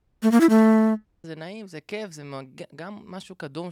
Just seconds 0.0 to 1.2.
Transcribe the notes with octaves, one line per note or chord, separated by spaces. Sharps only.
A3
A#3
E4
A3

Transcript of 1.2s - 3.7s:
זה נעים, זה כיף, זה מג... גם משהו קדום